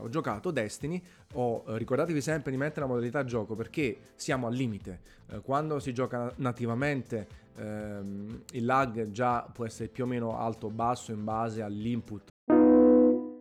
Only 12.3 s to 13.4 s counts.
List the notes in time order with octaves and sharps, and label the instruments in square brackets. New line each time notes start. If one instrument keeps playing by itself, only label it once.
[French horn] B3 [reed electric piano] D#4 F4